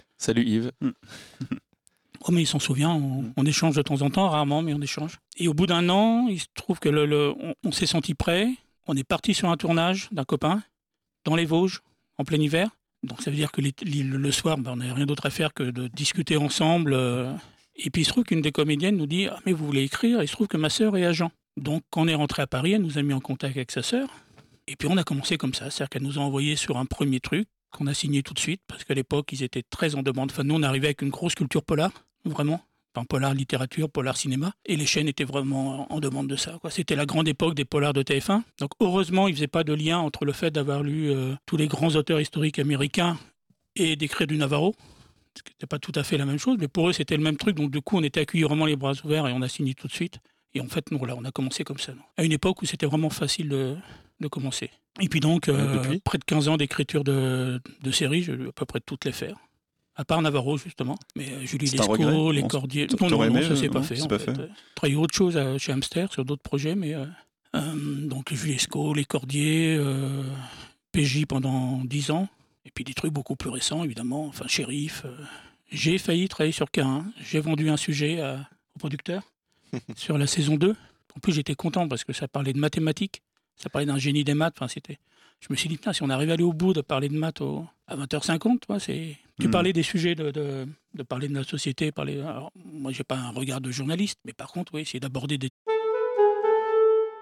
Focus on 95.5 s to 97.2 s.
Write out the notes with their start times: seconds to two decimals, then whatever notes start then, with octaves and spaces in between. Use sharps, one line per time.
95.68 A4
95.93 B4
96.18 G#4
96.43 A4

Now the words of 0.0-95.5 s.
Salut Yves. Oh, mais il s'en souvient, on, on, échange de temps en temps, rarement, mais on échange. Et au bout d'un an, il se trouve que le, le on, on s'est senti prêt. On est parti sur un tournage d'un copain dans les Vosges, en plein hiver. Donc ça veut dire que le soir, ben, on n'avait rien d'autre à faire que de discuter ensemble. Euh, et puis il se trouve qu'une des comédiennes nous dit Ah, mais vous voulez écrire? Il se trouve que ma sœur est agent. Donc quand on est rentré à Paris, elle nous a mis en contact avec sa sœur. Et puis on a commencé comme ça, c'est-à-dire qu'elle nous a envoyé sur un premier truc qu'on a signé tout de suite, parce qu'à l'époque, ils étaient très en demande. Enfin, nous, on arrivait avec une grosse culture polar, vraiment. Enfin, polar littérature, polar cinéma. Et les chaînes étaient vraiment en demande de ça. Quoi. C'était la grande époque des polars de TF1. Donc, heureusement, ils faisaient pas de lien entre le fait d'avoir lu euh, tous les grands auteurs historiques américains et d'écrire du Navarro. C'était pas tout à fait la même chose, mais pour eux, c'était le même truc. Donc, du coup, on était accueillis vraiment les bras ouverts et on a signé tout de suite. Et en fait, nous, voilà, on a commencé comme ça. Non. À une époque où c'était vraiment facile de, de, commencer. Et puis donc, euh, près de 15 ans d'écriture de, de séries, je vais à peu près toutes les faire. À part Navarro, justement. Mais euh, Julie Lescaut, Les Cordiers. Non, non, non, ça s'est pas fait. Pas fait. Travaillé autre chose à, chez Hamster, sur d'autres projets, mais. Euh, euh, donc, Julie Lescaut, Les Cordiers, euh, PJ pendant 10 ans. Et puis des trucs beaucoup plus récents, évidemment. Enfin, Shérif. J'ai failli travailler sur K1. J'ai vendu un sujet à, au producteur sur la saison 2. En plus, j'étais content parce que ça parlait de mathématiques, ça parlait d'un génie des maths. Enfin, c'était. Je me suis dit, putain, si on arrive à aller au bout de parler de maths au... à 20h50, toi, c'est. Tu Mhm. parlais des sujets de, de, de parler de notre société, parler. Alors, moi, j'ai pas un regard de journaliste, mais par contre, oui, essayer d'aborder des